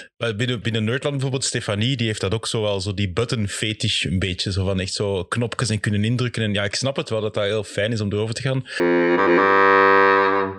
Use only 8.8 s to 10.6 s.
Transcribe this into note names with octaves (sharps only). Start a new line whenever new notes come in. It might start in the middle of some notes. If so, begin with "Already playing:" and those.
Already playing: F2
G2
F2
G2